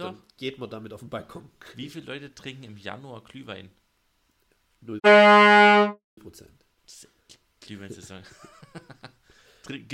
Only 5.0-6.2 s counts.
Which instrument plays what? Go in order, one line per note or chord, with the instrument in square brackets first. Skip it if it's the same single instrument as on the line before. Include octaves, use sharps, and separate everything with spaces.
[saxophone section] G#3